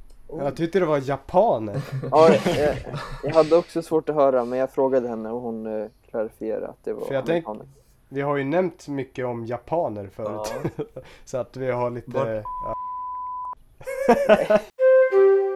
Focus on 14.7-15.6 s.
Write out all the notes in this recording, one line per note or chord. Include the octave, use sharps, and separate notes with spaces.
C5
G4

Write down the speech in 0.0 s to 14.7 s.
Jag tyckte det var japaner. Ja, jag, jag hade också svårt att höra men jag frågade henne och hon eh, klarifierade att det var För jag tänk- amerikaner. Vi har ju nämnt mycket om japaner förut. Så att vi har lite... Ja.